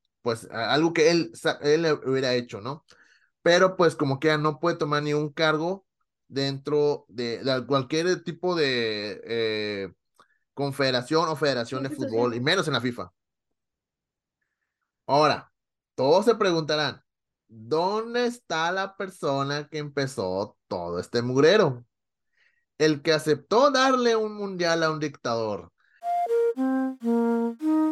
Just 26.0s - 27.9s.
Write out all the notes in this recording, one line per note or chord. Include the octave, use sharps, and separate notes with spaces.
F5
A#4
C4
A#3
D#4